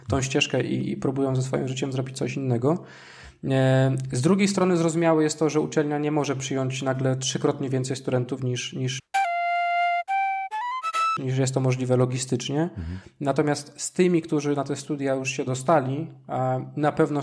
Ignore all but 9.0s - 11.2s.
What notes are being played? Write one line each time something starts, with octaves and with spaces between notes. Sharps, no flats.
G5
F5
G5
A5
B5
C6
E6
E6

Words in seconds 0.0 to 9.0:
tą ścieżkę i, i próbują ze swoim życiem zrobić coś innego. E, z drugiej strony zrozumiałe jest to, że uczelnia nie może przyjąć nagle trzykrotnie więcej studentów niż, niż,